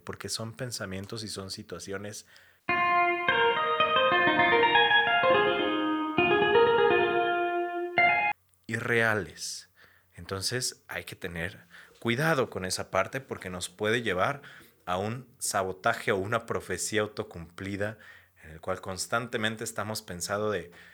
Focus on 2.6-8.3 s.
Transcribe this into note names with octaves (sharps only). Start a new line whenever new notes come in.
F4
C5
A#4
D#5
D#5
C5
F4
D#4
F4
A#4
A#5
G#5
G#5
F5
C5
F4
G#4
F4
D#4
F4
G#4
G#4
A#4
A#4
G#4
F4
F4
F5
G#5